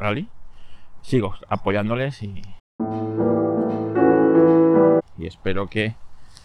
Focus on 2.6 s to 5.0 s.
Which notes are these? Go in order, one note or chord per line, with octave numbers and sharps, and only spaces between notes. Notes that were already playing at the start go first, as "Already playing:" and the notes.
A2
E3 G3 A#3
A2
E3 A3 C#4 F#4
E3
G3 B3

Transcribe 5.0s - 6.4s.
espero que